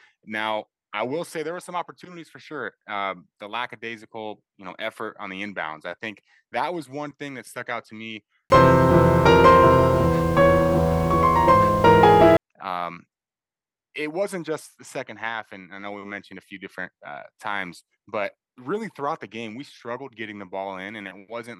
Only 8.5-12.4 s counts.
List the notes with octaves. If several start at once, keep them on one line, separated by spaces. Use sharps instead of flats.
F2 C3 E3 C5 C6
F2 C3 E3
F2 C3 E3 A#4 A#5
C5 C6
F2 C3 E3
E2 E3
E2 E3 C#5 C#6
E2 E3
E2 E3 C#6
C6
A#5
G#2 E3 C5 C6
G#2 E3 A#4 A#5
G#4 G#5
E4 E5